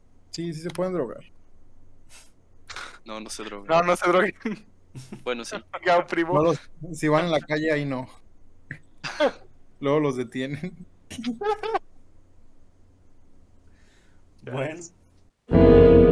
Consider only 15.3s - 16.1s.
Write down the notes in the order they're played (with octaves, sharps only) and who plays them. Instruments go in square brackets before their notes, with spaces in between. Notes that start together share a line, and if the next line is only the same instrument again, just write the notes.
[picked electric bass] F#1 F2 E3 [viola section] G#3 A#3 B3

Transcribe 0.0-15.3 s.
Sí, sí se pueden drogar. No, no se droga. No, no se droguen, Bueno, sí. Gao, primo. No los- si van en la calle, ahí no. Luego los detienen. Bueno,